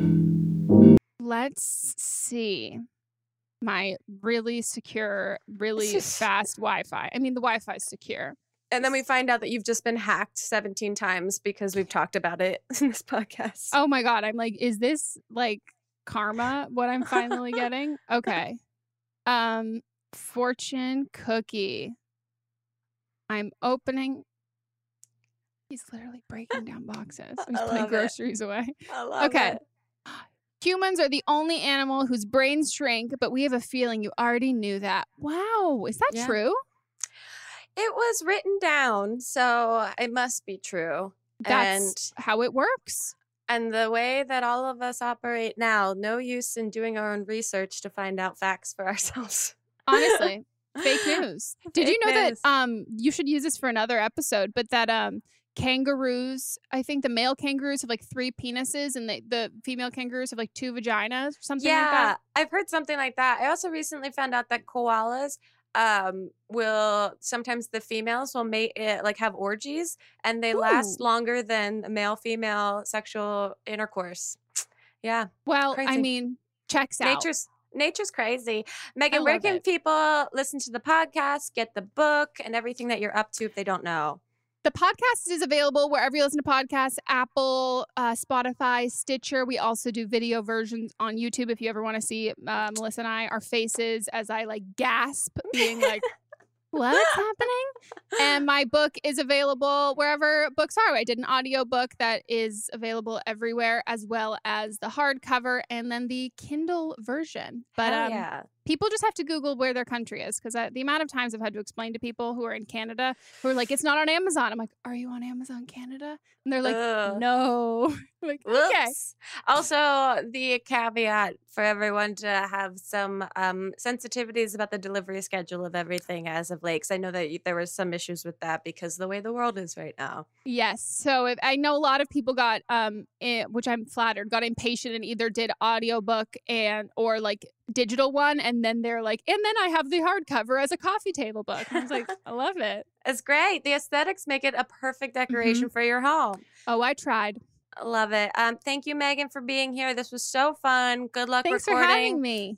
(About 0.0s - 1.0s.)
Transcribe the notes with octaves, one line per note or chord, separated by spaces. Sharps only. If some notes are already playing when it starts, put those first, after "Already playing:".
Already playing: G2 E3 G#3 E4
G#2 E3 A#3 E4 G4